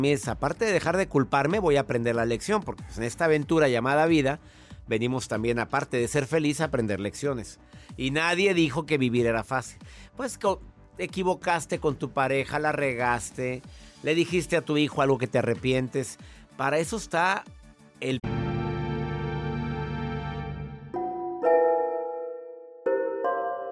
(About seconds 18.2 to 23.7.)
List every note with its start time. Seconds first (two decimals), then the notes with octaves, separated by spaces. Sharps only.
18.24 G1 C#2 A#2 A#3 A4 G5
20.94 F4 F#5
21.42 E4 A#4 B4 E5 G#5
22.86 E4 G4 A#4 C5
23.24 C#5 F5 C6 D6